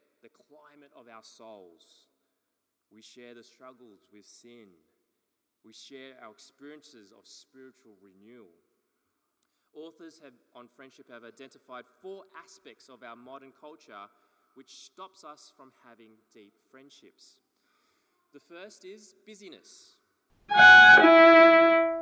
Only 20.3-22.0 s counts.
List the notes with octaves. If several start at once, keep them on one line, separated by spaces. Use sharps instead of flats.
F#5 G#5
E4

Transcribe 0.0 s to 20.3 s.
the climate of our souls. We share the struggles with sin. We share our experiences of spiritual renewal. Authors have, on friendship have identified four aspects of our modern culture which stops us from having deep friendships. The first is busyness.